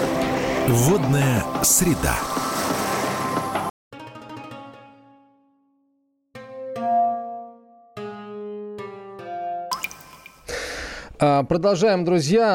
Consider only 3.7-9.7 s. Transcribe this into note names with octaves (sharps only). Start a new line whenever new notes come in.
C#4
D#4
C#4
D#4
C#4
D#4
C#4
D#4
C#4
C#4
C4
A#3
G#3
G3
F3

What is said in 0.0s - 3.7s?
Водная среда.